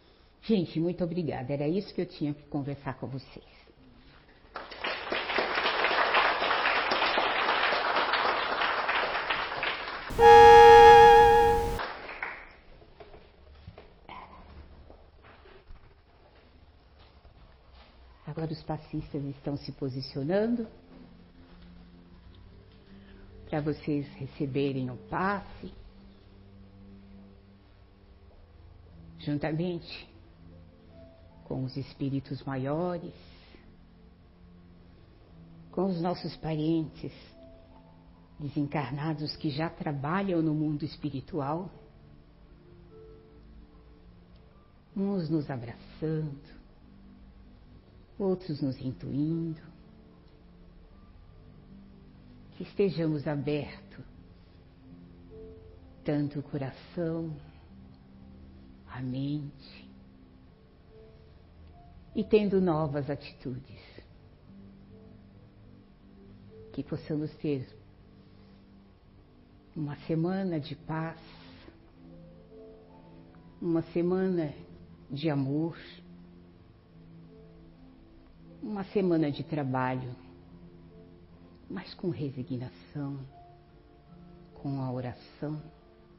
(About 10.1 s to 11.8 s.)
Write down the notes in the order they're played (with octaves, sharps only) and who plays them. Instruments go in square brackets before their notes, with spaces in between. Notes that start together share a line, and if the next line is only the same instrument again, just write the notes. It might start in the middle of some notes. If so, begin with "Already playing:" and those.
[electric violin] A#4 G#5